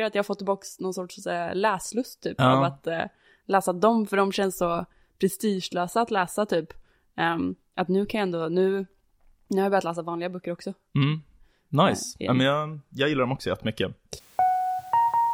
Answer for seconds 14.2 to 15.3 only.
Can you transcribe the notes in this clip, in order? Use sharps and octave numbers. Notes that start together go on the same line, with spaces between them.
F#5
A#5
A#5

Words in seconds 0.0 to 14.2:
att jag har fått tillbaka någon sorts så här, läslust typ Ja. av att eh, läsa dem, för de känns så prestigelösa att läsa typ. Ehm, att nu kan jag ändå, nu, nu har jag börjat läsa vanliga böcker också. Mm. Nice. Ja, men jag, jag gillar dem också jättemycket.